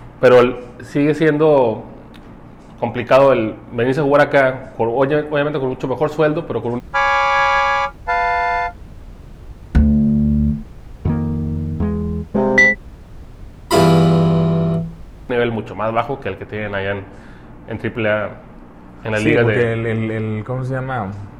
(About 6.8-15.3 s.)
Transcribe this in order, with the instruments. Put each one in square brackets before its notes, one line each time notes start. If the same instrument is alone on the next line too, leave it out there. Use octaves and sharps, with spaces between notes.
[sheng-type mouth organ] C#5 G#5 B5 D6 F6
B4 F5 A5
[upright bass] D2
[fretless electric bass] F2 D#3 A#3
E2 G#3
[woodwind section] G2 C3 [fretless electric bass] G#3
[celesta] B6
[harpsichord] E2 G2 E4 F4 B5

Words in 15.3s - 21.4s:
nivel mucho más bajo que el que tienen allá en, en AAA, en las Sí, ligas porque de... el, el- el- ¿cómo se llama?